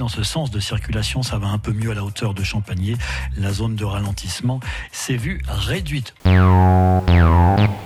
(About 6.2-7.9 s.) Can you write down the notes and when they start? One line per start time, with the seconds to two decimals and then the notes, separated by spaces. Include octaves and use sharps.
6.25 F#2
7.08 F2
7.22 E2
7.35 F2
7.48 G2
7.57 G#2